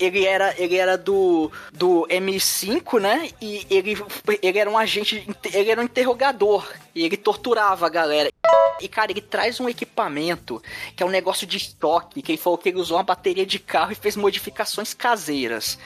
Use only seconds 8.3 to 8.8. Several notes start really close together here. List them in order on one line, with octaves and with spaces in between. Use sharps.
E5 B5 C#5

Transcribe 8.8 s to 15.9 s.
E, cara, ele traz um equipamento que é um negócio de estoque. Que ele falou que ele usou uma bateria de carro e fez modificações caseiras.